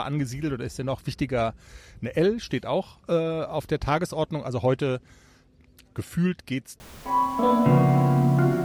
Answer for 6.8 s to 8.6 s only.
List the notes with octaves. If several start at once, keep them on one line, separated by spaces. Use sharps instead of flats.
C4 C#5 B5
A#3 B3 D4 E4 E5
C#3 F3 C4 F#4 A#4
F4 F#4 F5 F#5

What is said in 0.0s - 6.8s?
angesiedelt oder ist dir noch wichtiger, eine L steht auch äh, auf der Tagesordnung. Also heute gefühlt geht's